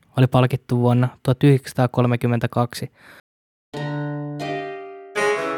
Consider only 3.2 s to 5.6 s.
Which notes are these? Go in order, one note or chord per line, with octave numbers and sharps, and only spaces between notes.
D3 A#5
G4 D#5 F5
G#3 C#4 C#5 E5 B5
C#3 E3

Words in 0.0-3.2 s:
oli palkittu vuonna 1932